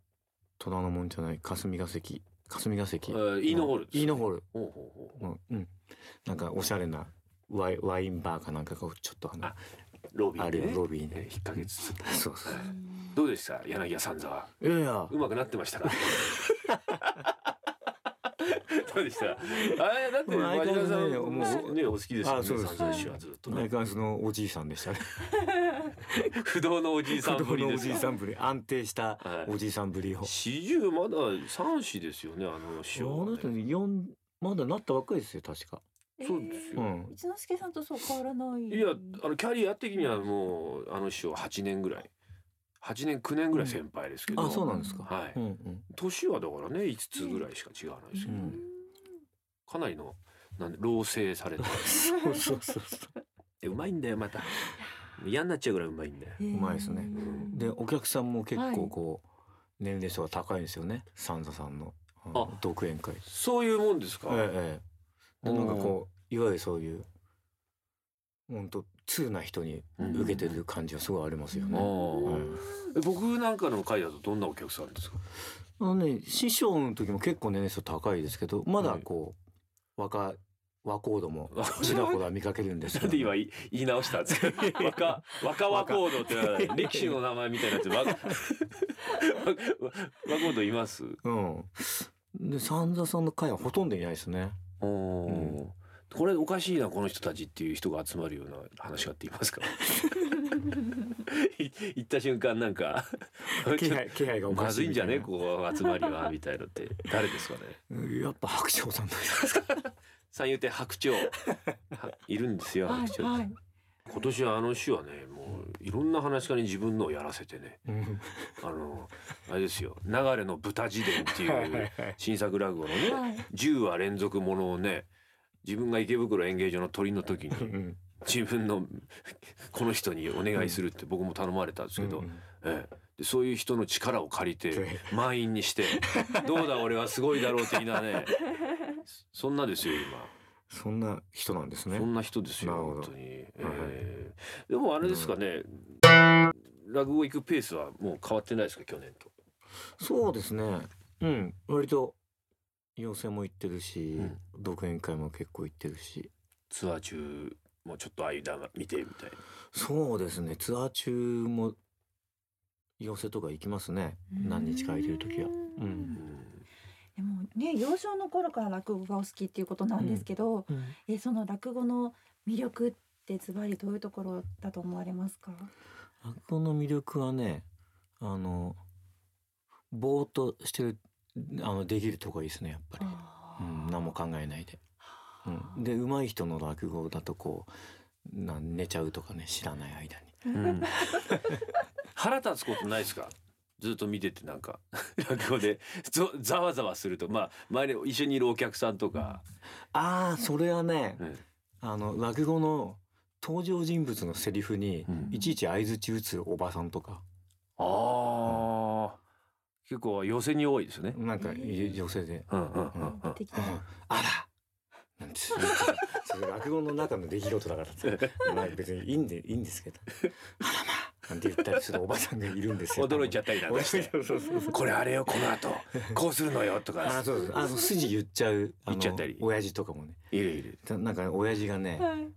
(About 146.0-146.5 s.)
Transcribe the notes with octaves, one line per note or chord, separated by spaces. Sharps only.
E3